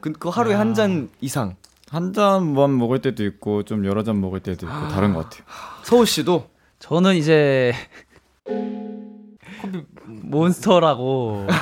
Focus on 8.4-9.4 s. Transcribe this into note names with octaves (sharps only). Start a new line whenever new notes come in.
G#3 B3 G#4 A4 C5